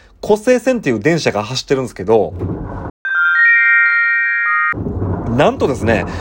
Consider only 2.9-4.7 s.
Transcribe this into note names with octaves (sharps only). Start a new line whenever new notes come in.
G6
F6
G6
A#6
A#6 D7
C7
A#6 D7
C7
A#6
A#6
G#6
D#6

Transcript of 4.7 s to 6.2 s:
なんとですね、